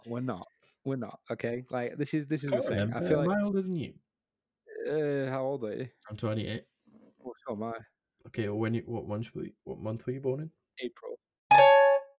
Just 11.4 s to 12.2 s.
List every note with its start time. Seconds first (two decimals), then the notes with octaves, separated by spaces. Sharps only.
11.51 G#5
11.55 A5
11.58 C#5